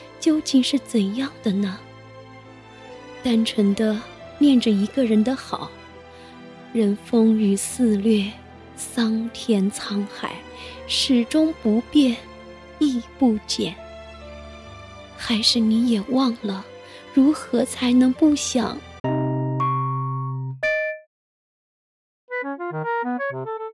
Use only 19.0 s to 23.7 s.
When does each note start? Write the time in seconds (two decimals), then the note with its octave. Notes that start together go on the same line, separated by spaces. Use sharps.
19.04 C3 D#4 D#5 A#5
19.60 C#6
20.63 D#5 A6 D7
22.30 B4
22.43 C#4
22.58 F4
22.72 D#3
22.84 A#4
23.04 B3
23.19 C#5
23.31 C3
23.45 A4
23.58 A4